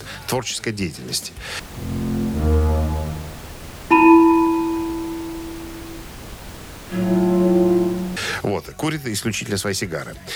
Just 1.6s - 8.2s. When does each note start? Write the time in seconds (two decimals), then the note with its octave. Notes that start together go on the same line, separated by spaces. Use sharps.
1.74 F1
2.33 D#2
3.91 E4 A5 B5 D#7
6.91 A2 F#3 F4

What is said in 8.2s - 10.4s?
Вот. Курит исключительно свои сигары.